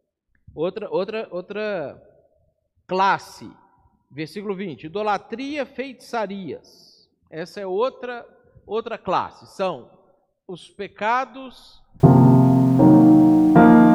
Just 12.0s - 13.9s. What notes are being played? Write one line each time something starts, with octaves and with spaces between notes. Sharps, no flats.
C3 F3 A#3
D#3 F#3 A#3
F3 A#3 D#4 A#4